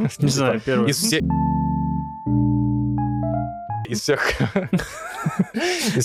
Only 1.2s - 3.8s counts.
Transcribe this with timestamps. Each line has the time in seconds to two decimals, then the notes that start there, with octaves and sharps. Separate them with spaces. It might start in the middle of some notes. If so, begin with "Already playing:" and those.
Already playing: D2 D3 F3 A3 C4
1.30 A5
2.26 C2 B2 G#3 D4
2.98 G#5
3.23 E5
3.34 F5
3.69 A2 G#5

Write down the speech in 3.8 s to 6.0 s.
из всех, из